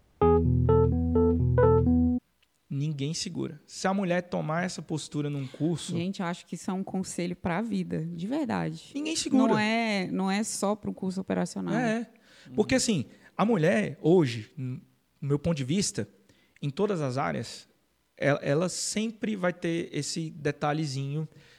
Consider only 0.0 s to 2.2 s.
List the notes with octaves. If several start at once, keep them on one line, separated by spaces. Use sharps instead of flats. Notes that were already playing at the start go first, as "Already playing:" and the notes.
E2 G#4
B2
E2 A4
B3
E2 A4
B2
B4
E2 A4
B3